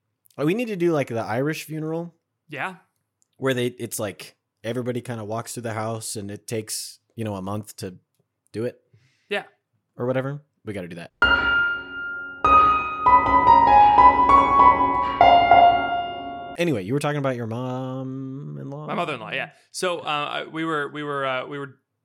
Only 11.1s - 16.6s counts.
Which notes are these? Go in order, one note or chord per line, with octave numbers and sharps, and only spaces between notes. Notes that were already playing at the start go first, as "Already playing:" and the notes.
F6
D#6
B5
B5
A#5
G#5
B5
C#6
B5
F5
F5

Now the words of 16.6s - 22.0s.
Anyway, you were talking about your mom-in-law. my mother-in-law. Yeah. So uh, we were we were uh, we were